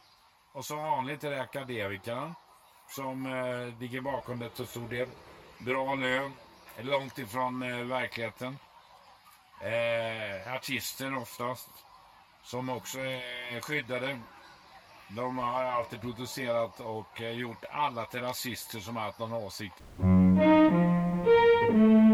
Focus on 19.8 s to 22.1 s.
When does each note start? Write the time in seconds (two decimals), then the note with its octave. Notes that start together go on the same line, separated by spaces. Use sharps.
19.99 F#2
20.39 D#4
20.72 F3
21.26 A#4
21.73 A3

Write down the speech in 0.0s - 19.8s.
Och som vanligt är det akademikerna som eh, ligger bakom det till stor del. Bra lön, långt ifrån eh, verkligheten. Eh, artister oftast, som också är skyddade. De har alltid producerat och eh, gjort alla till rasister som har haft någon åsikt